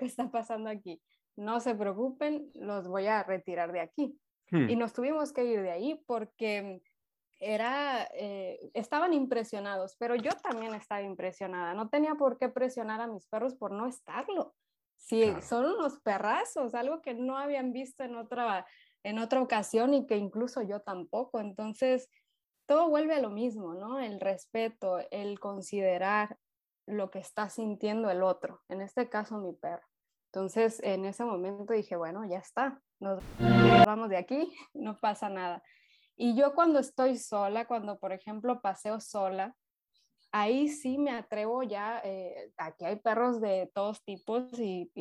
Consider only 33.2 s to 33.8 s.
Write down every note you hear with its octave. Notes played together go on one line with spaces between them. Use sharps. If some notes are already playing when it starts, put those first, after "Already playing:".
B2 G3 A#3 F4 F5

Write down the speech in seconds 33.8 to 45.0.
vamos de aquí, no pasa nada. Y yo cuando estoy sola, cuando por ejemplo paseo sola, ahí sí me atrevo ya, eh, aquí hay perros de todos tipos y,